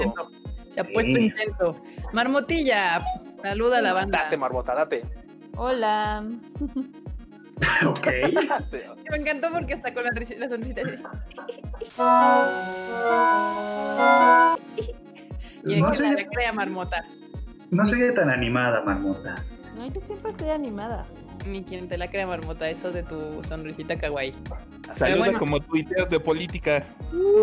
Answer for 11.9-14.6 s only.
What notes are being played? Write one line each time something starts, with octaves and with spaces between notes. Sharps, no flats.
B3 E5
C#4 F#5
F#3
F#3
A#3
F5
E4 F#5
G#3
G#3
C#4
B3 F5
E4 F#5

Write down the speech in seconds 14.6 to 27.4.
Y es No que soy la recrea marmota. No soy tan animada, marmota. No, yo siempre estoy animada. Ni quien te la crea, marmota, eso de tu sonrisita kawaii. Saluda bueno. como tuiteas de política.